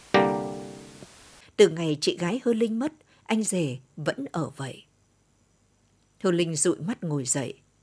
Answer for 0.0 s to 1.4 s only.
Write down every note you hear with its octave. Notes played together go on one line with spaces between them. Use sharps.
C2 D3 G3 A#3 G4 A#5